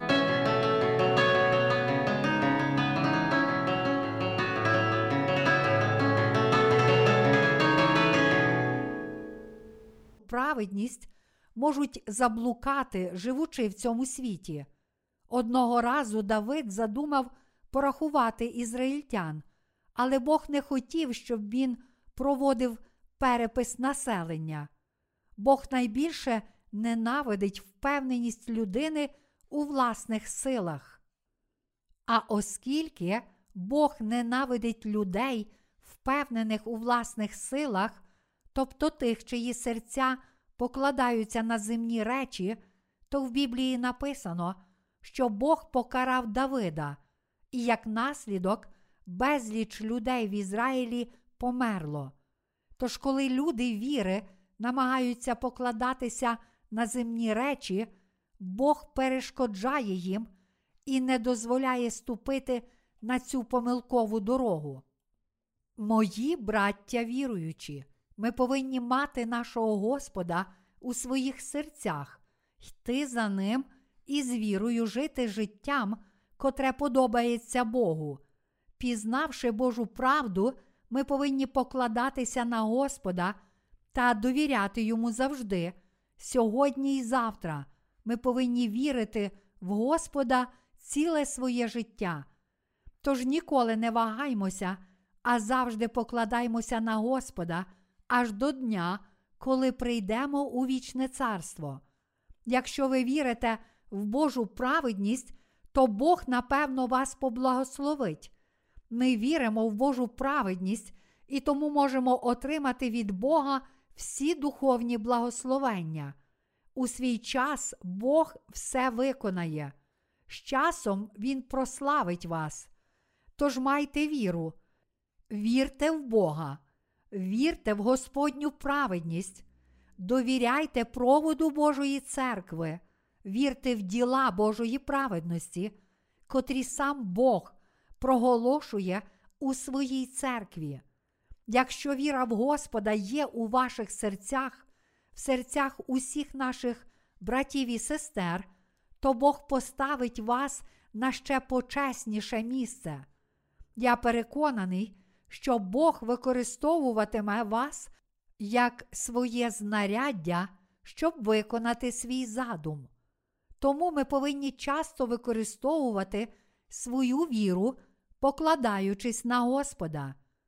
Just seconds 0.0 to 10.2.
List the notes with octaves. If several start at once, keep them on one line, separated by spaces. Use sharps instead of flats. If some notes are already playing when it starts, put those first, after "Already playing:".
Already playing: E3 G#3 B3
C#4 E5
B2
A3
A3
B2
F#3
B3 C#5
B2
F#3
B3
C#3
G#3
D#4
C#3
G#3
B3 B4
E3
D#4
G#3
C#4 E4
B2
F#3
C#4
A2
F#3
B3 F#4
A2
E4
F#3
B3
C#3
F#3
F#4
B3 E4
A2
G#3
C#4
B2
A3
B3 A4
B2
A4
F#3
G#3 A4
C#3
G#4
E3
D#4 C#5
E3 C#5
A3 B4
C#4 G#4
B2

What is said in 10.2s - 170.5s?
праведність, можуть заблукати, живучи в цьому світі. Одного разу Давид задумав порахувати ізраїльтян, але Бог не хотів, щоб він проводив перепис населення. Бог найбільше ненавидить впевненість людини у власних силах. А оскільки Бог ненавидить людей, впевнених у власних силах, тобто тих, чиї серця покладаються на земні речі, то в Біблії написано, що Бог покарав Давида, і як наслідок безліч людей в Ізраїлі померло. Тож, коли люди віри намагаються покладатися на земні речі, Бог перешкоджає їм і не дозволяє ступити на цю помилкову дорогу. Мої браття віруючі, ми повинні мати нашого Господа у своїх серцях, йти за Ним і з вірою жити життям, котре подобається Богу. Пізнавши Божу правду, ми повинні покладатися на Господа та довіряти йому завжди, сьогодні і завтра. Ми повинні вірити в Господа ціле своє життя. Тож ніколи не вагаймося, а завжди покладаймося на Господа аж до дня, коли прийдемо у вічне царство. Якщо ви вірите в Божу праведність, то Бог, напевно, вас поблагословить. Ми віримо в Божу праведність і тому можемо отримати від Бога всі духовні благословення. У свій час Бог все виконає. З часом Він прославить вас. Тож майте віру, вірте в Бога, вірте в Господню праведність, довіряйте проводу Божої церкви, вірте в діла Божої праведності, котрі сам Бог проголошує у своїй церкві. Якщо віра в Господа є у ваших серцях, в серцях усіх наших братів і сестер, то Бог поставить вас на ще почесніше місце. Я переконаний, що Бог використовуватиме вас як своє знаряддя, щоб виконати свій задум. Тому ми повинні часто використовувати свою віру, покладаючись на Господа.